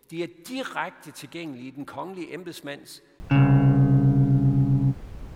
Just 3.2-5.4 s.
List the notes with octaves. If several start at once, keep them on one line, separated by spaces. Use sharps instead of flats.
C2 C#3